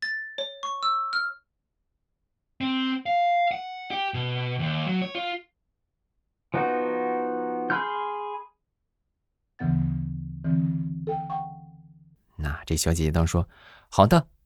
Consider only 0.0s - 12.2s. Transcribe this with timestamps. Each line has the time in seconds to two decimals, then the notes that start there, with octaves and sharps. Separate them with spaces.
0.02 A6
0.38 C#5
0.63 C#6
0.83 E6
1.13 F6
2.61 C4
3.06 F5
3.51 F#5
3.91 G4
4.14 B2
4.59 D#2
4.87 F#3
5.02 C#5
5.15 F4
6.54 F3 B3 D#4 F#4
7.70 G#4 B5 C6 F6 G6
9.59 D2 C#3 E3 B3 F#5 A6
10.44 D3 E3 C4
11.07 A4 G5
11.30 F#5 G5 C#6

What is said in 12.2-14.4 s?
那这小姐姐当时说好的